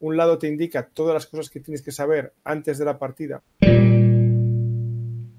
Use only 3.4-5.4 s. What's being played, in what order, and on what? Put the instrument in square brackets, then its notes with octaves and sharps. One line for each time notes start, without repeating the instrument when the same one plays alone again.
[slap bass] A#2 G3